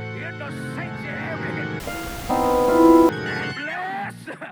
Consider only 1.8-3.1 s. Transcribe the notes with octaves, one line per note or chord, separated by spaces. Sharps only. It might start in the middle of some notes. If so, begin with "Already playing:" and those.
F5
B3 C4 D#4
E4 F4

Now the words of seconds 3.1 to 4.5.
and bless,